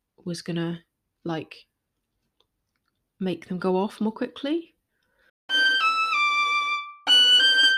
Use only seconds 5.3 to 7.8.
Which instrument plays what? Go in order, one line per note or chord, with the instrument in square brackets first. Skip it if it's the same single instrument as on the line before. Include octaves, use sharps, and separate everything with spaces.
[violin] G6
E6
D6
F#6
G6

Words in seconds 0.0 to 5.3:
was gonna like make them go off more quickly.